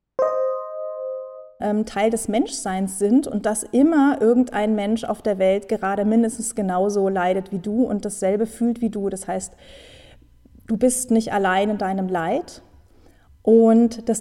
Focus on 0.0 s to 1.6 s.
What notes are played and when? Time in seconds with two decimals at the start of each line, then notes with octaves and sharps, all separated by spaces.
0.19 C5 D#5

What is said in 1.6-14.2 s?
ähm, Teil des Menschseins sind und dass immer irgendein Mensch auf der Welt gerade mindestens genauso leidet wie du und dasselbe fühlt wie du. Das heißt, du bist nicht allein in deinem Leid. Und das